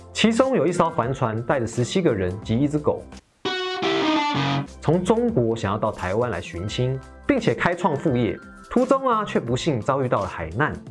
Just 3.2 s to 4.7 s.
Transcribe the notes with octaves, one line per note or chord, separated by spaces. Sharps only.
F#4
E4 G4
D4 D#4
D4 A5
F#2 C#3